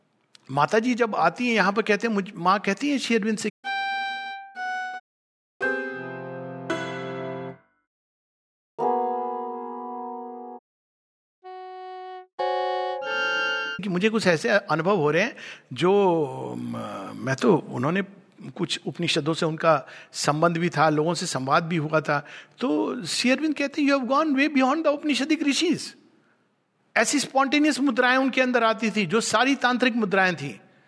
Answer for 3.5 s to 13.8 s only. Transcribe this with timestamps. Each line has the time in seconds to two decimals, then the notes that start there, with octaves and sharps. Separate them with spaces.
3.65 G5
4.56 F#5
5.61 B3 C4 G4 G#4 G6
5.92 C3 F3
6.70 G1 E4 F#6
8.79 A#3 B3 F#4 G#4
11.44 F#4
12.39 F#4 C5 C#5 G#5
13.06 A4 F6 G6